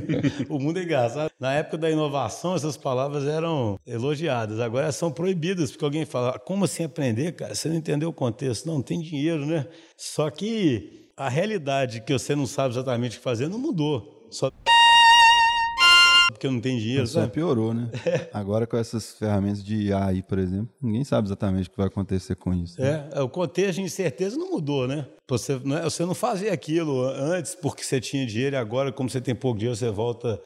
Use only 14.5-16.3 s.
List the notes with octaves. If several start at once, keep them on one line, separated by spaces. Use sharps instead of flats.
A#5
C6 F6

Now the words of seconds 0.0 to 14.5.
o mundo é engraçado. Na época da inovação, essas palavras eram elogiadas, agora são proibidas, porque alguém fala, como assim aprender, cara? Você não entendeu o contexto. Não, tem dinheiro, né? Só que a realidade que você não sabe exatamente o que fazer não mudou só